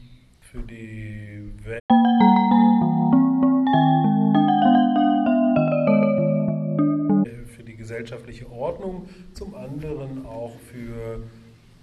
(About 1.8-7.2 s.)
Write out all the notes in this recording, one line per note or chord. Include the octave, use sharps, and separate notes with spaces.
A#3 G5
F#5
G3 A#5
A#5
A#3 G#5
E3
C4
C4
G#5
D#3 G5
G#3
D4 G5
F#5
B3 F5
F#5
D4 F5
B3 E5
D#3 D#5
D#5
D5
G#3 C#5
C#5
D#3
D#3
D4
G3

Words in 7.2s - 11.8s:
für die gesellschaftliche Ordnung, zum anderen auch für,